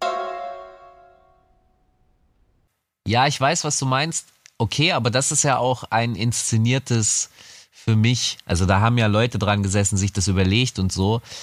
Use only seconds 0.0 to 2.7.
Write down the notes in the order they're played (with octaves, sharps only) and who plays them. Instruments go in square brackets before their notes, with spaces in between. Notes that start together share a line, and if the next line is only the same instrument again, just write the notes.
[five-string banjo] F#4 C5 C#5 E5 F5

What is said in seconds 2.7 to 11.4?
ja, ich weiß, was du meinst. Okay, aber das ist ja auch ein inszeniertes für mich, also da haben ja Leute dran gesessen, sich das überlegt und so.